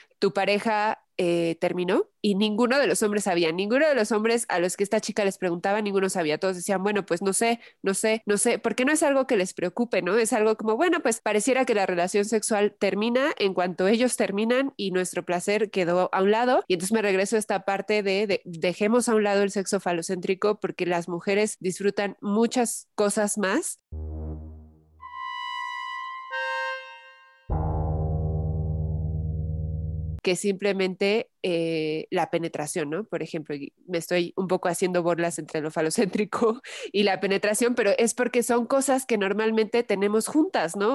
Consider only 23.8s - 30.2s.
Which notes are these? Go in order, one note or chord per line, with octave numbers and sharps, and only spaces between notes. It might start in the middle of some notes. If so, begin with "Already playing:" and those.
D#2
B5 C6
C5 A#5
G1 D#2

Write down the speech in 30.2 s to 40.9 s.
que simplemente eh, la penetración, ¿no? Por ejemplo, me estoy un poco haciendo borlas entre lo falocéntrico y la penetración, pero es porque son cosas que normalmente tenemos juntas, ¿no?